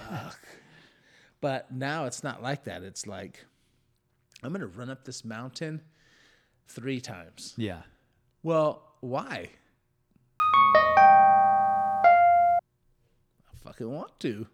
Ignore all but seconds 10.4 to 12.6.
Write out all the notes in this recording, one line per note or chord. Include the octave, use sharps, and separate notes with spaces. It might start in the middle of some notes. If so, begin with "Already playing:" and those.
Already playing: D#6
C#6
D#5
G5
F5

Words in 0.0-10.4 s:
fuck. But now it's not like that. It's like I'm gonna run up this mountain three times. Yeah. Well, why?